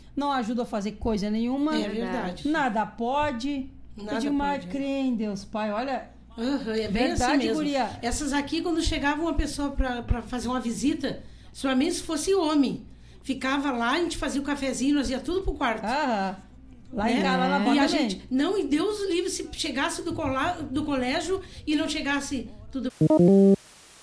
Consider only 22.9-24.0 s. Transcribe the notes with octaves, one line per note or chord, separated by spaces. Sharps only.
D#3
D#4
F3
G3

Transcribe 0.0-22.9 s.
não ajudam a fazer coisa nenhuma. É verdade. Nada pode. Nada pode. crê em Deus, pai, olha. Aham, é bem verdade, assim mesmo. guria. Essas aqui, quando chegava uma pessoa pra pra fazer uma visita, somente se fosse homem, ficava lá, a gente fazia o cafezinho, nós ia tudo pro quarto. Ah, lá Né? em casa, lá na E a também. gente, não, e Deus livre, se chegasse do, cola, do colégio e não chegasse, tudo